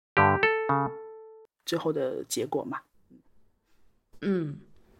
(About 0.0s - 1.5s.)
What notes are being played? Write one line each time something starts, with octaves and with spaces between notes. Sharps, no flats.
G2 D3 G4
A4
C#3